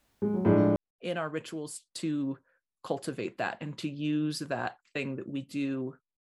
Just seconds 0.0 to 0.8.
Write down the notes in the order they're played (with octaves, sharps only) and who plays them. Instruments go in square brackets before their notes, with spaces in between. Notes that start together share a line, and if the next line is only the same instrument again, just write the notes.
[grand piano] G#3
F#3
[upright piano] A2 G#3 D4 [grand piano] F3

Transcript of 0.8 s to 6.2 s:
in our rituals to cultivate that and to use that thing that we do